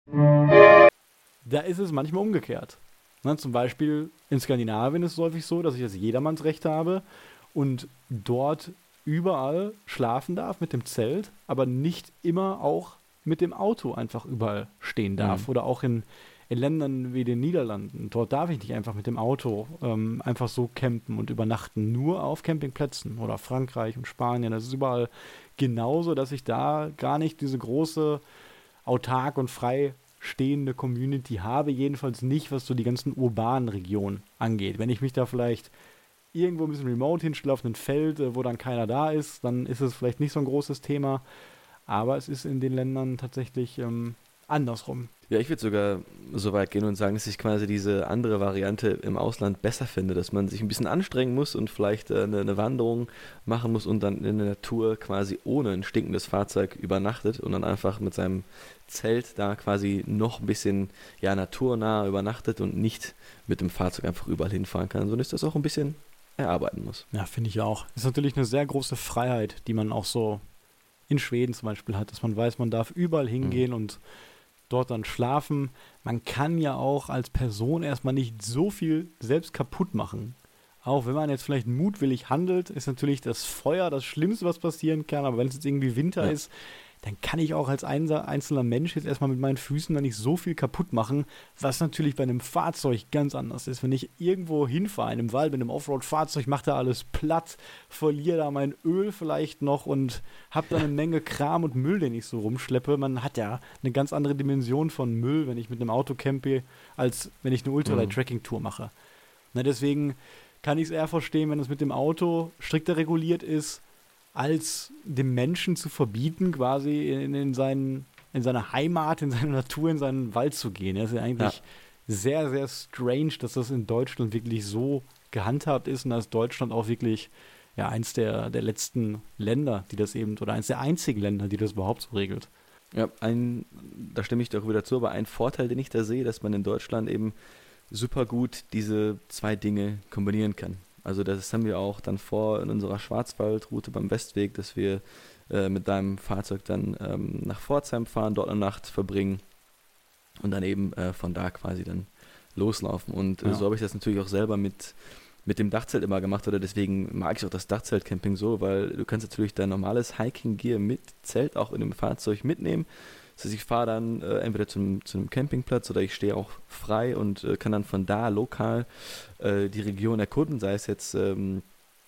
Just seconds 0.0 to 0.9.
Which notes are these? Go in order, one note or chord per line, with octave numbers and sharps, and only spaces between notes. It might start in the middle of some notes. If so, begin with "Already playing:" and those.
D3
F4 G#4 D5 D#5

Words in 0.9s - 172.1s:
da ist es manchmal umgekehrt. Ne, zum Beispiel in Skandinavien ist es häufig so, dass ich das Jedermannsrecht habe und dort überall schlafen darf mit dem Zelt, aber nicht immer auch mit dem Auto einfach überall stehen darf. Mhm. Oder auch in, in Ländern wie den Niederlanden. Dort darf ich nicht einfach mit dem Auto ähm, einfach so campen und übernachten, nur auf Campingplätzen. Oder Frankreich und Spanien. Das ist überall genauso, dass ich da gar nicht diese große autark und frei stehende Community habe, jedenfalls nicht, was so die ganzen urbanen Regionen angeht. Wenn ich mich da vielleicht irgendwo ein bisschen remote hinstelle auf einem Feld, äh, wo dann keiner da ist, dann ist es vielleicht nicht so ein großes Thema. Aber es ist in den Ländern tatsächlich ähm, andersrum. Ja, ich würde sogar so weit gehen und sagen, dass ich quasi diese andere Variante im Ausland besser finde, dass man sich ein bisschen anstrengen muss und vielleicht äh, eine, eine, Wanderung machen muss und dann in der Natur quasi ohne ein stinkendes Fahrzeug übernachtet und dann einfach mit seinem Zelt da quasi noch ein bisschen ja, naturnah übernachtet und nicht mit dem Fahrzeug einfach überall hinfahren kann, sondern ist das auch ein bisschen erarbeiten muss. Ja, finde ich auch. Ist natürlich eine sehr große Freiheit, die man auch so in Schweden zum Beispiel hat, dass man weiß, man darf überall hingehen mhm. und dort dann schlafen. Man kann ja auch als Person erstmal nicht so viel selbst kaputt machen. Auch wenn man jetzt vielleicht mutwillig handelt, ist natürlich das Feuer das Schlimmste, was passieren kann. Aber wenn es jetzt irgendwie Winter ja. ist, dann kann ich auch als einzelner Mensch jetzt erstmal mit meinen Füßen dann nicht so viel kaputt machen, was natürlich bei einem Fahrzeug ganz anders ist. Wenn ich irgendwo hinfahre, in einem Wald, mit einem Offroad-Fahrzeug, mache da alles platt, verliere da mein Öl vielleicht noch und habe dann eine Menge Kram und Müll, den ich so rumschleppe. Man hat ja eine ganz andere Dimension von Müll, wenn ich mit einem Auto campe, als wenn ich eine Ultralight-Tracking-Tour mache. Na, deswegen kann ich es eher verstehen, wenn es mit dem Auto strikter reguliert ist, als dem Menschen zu verbieten, quasi in, in, seinen, in seine Heimat, in seine Natur, in seinen Wald zu gehen. Das ist ja eigentlich ja. sehr, sehr strange, dass das in Deutschland wirklich so gehandhabt ist und dass Deutschland auch wirklich ja eins der, der letzten Länder, die das eben, oder eins der einzigen Länder, die das überhaupt so regelt. Ja, ein, da stimme ich doch wieder zu, aber ein Vorteil, den ich da sehe, dass man in Deutschland eben super gut diese zwei Dinge kombinieren kann. Also das haben wir auch dann vor in unserer Schwarzwaldroute beim Westweg, dass wir äh, mit deinem Fahrzeug dann ähm, nach Pforzheim fahren, dort eine Nacht verbringen und dann eben äh, von da quasi dann loslaufen. Und äh, ja. so habe ich das natürlich auch selber mit, mit dem Dachzelt immer gemacht oder deswegen mag ich auch das Dachzeltcamping so, weil du kannst natürlich dein normales Hiking-Gear mit Zelt auch in dem Fahrzeug mitnehmen das heißt, ich fahre dann äh, entweder zum, zu einem Campingplatz oder ich stehe auch frei und äh, kann dann von da lokal äh, die Region erkunden, sei es jetzt ähm,